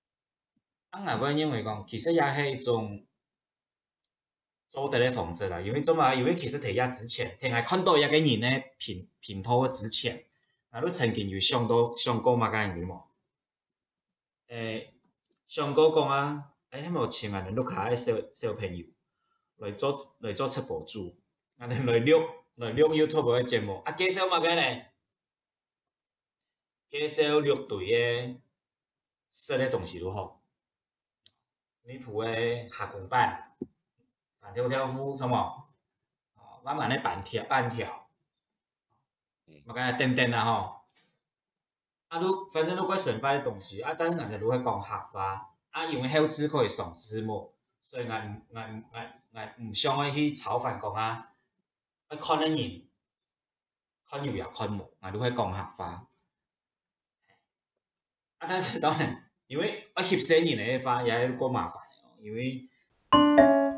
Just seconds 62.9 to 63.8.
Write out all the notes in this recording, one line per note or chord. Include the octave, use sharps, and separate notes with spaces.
D4 C6
C#4 E5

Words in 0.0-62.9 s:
啊，我因為講其實也係一種。做啲咧方式啦，因为做嘛，因为其实睇下值钱，天下看到一个人咧平平讨值钱。那汝曾经有上到上过嘛？个节目？诶，上过讲啊，诶，某青年咧，陆下诶小小朋友来做来做直播主，那 来录 来录 YouTube 嘅节目。啊，介绍嘛个咧？介绍乐队嘅说嘅东西如何？尼普嘅下工版。板条条幅什么？哦，慢慢的板条板条，我甲下钉钉啦吼。啊，你反正都过神快的东西，啊，但是人家如果讲合法，啊，因为后字可以上字幕，所以俺俺俺俺唔想去炒饭讲啊，我看恁认，看有药看无，俺都会讲合法。啊，但是当然，因为我写生意的话也是过麻烦，的因为